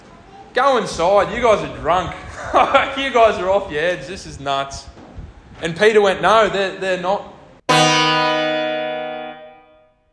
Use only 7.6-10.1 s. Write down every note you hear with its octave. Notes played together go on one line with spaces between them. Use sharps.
D#3 B3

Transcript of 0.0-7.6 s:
Go inside, you guys are drunk. you guys are off your heads, this is nuts. And Peter went, No, they're, they're, not,